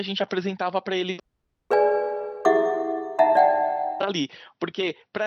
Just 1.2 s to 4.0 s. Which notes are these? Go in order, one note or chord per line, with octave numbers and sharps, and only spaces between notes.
G#4 B4 D5 G#5
E4 G4 G#4 E5 F#5 D6
D#4 E5 F#5 A5 A#5
D5 F#5 G5